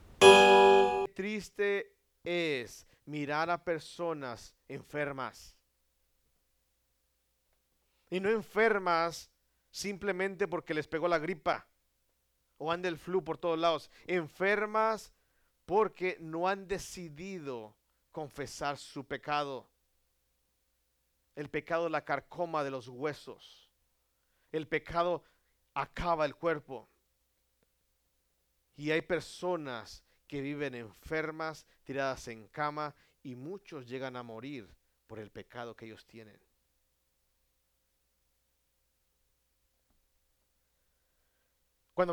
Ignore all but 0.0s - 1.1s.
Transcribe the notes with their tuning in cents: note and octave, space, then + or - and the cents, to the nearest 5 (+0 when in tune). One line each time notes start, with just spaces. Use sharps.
G3 +0 B3 -20 G#5 +0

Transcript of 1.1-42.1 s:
triste es mirar a personas enfermas. Y no enfermas simplemente porque les pegó la gripa o anda el flu por todos lados. Enfermas porque no han decidido confesar su pecado. El pecado la carcoma de los huesos. El pecado acaba el cuerpo. Y hay personas que viven enfermas, tiradas en cama, y muchos llegan a morir por el pecado que ellos tienen. Cuando